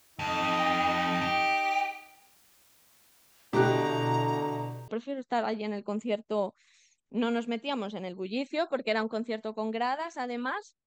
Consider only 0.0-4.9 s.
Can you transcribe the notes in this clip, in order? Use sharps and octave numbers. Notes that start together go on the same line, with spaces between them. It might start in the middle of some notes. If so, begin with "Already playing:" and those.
F2 D#4
G4
B2 D3 E4 G4 A#5 F#6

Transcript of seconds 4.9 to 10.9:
prefiero estar allí en el concierto. No nos metíamos en el bullicio porque era un concierto con gradas además.